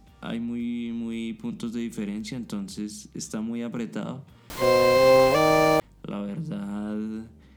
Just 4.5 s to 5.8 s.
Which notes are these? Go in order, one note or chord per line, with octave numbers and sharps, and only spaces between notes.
B2 C5
C3
D#3 D5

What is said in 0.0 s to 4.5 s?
hay muy, muy puntos de diferencia, entonces está muy apretado.